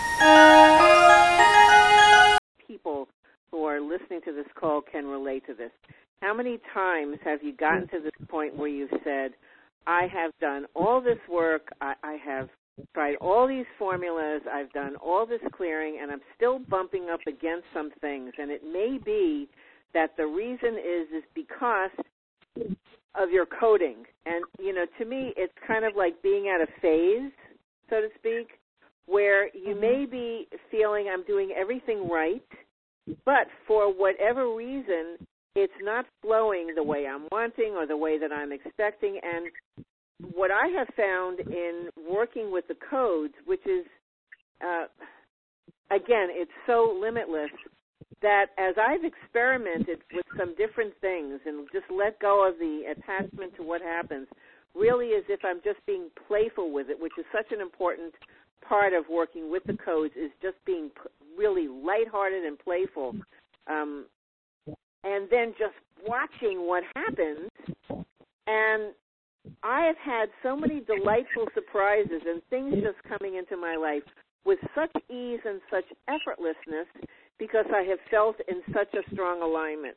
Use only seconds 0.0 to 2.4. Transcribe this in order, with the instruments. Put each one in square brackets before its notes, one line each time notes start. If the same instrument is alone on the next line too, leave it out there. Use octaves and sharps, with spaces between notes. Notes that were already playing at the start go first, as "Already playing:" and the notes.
Already playing: [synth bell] A#5 A#6
[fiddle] D#4 [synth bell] G#5 G#6
[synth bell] F#5 F#6
G#5 G#6
[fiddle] F4 [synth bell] D#5 D#6
[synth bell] F5 F6
[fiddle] F4 [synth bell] G#5 G#6
[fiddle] G#4 [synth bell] A#5 A#6
[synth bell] G#5 G#6
F#5 F#6
G#5 G#6
F#5 F#6